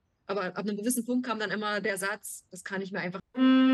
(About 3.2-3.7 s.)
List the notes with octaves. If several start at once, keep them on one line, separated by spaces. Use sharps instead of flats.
C4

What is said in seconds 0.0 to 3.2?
Aber ab einem gewissen Punkt kam dann immer der Satz, das kann ich mir einfach